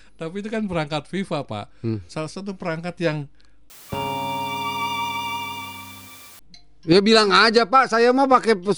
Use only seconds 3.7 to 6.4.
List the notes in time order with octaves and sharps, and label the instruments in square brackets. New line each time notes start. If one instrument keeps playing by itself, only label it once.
[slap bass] G2 C4 [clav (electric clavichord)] C#3 [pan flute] A#5 [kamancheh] D6